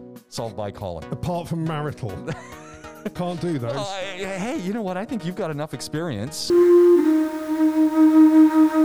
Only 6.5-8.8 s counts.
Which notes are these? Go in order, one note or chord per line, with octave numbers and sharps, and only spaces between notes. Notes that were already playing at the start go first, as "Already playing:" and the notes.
Already playing: F4
D4
D#4